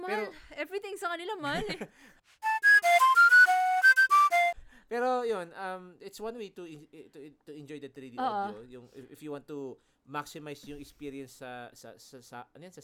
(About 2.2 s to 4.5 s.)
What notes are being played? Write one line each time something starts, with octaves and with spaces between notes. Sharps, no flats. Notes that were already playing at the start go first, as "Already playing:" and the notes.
A5
G#6
F5
C6
F6
F#6
F#5
G6
G6
D6
F5